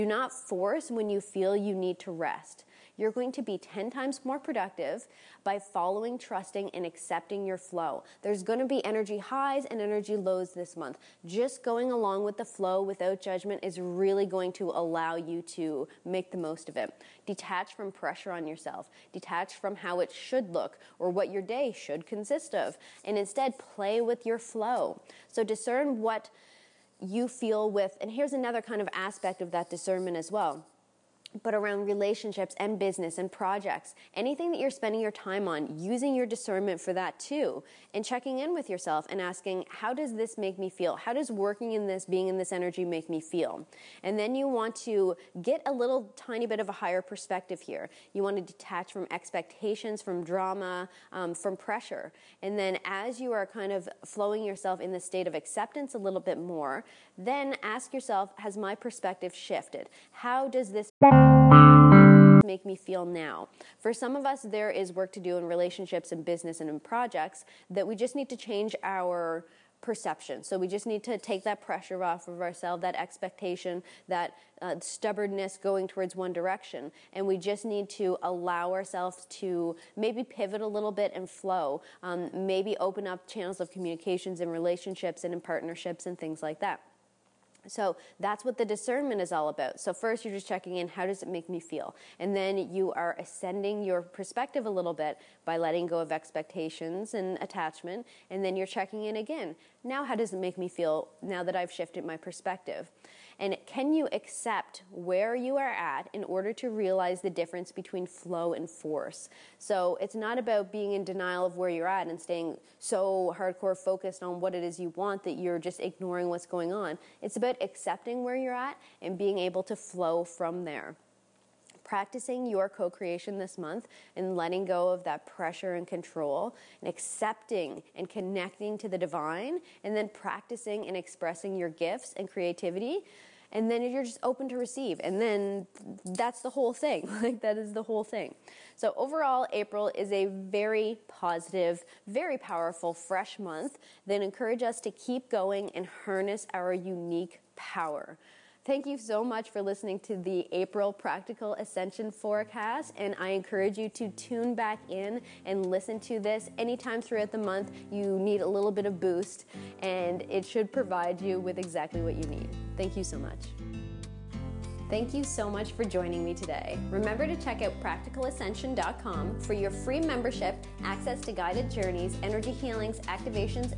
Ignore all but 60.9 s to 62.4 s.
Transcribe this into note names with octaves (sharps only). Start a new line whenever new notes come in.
C#4
D2 C4
D3
G3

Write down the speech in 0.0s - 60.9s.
not force when you feel you need to rest you're going to be 10 times more productive by following, trusting, and accepting your flow. There's going to be energy highs and energy lows this month. Just going along with the flow without judgment is really going to allow you to make the most of it. Detach from pressure on yourself, detach from how it should look or what your day should consist of, and instead play with your flow. So discern what you feel with, and here's another kind of aspect of that discernment as well but around relationships and business and projects, anything that you're spending your time on, using your discernment for that too, and checking in with yourself and asking, how does this make me feel? How does working in this, being in this energy make me feel? And then you want to get a little tiny bit of a higher perspective here. You want to detach from expectations, from drama, um, from pressure. And then as you are kind of flowing yourself in the state of acceptance a little bit more, then ask yourself, has my perspective shifted? How does this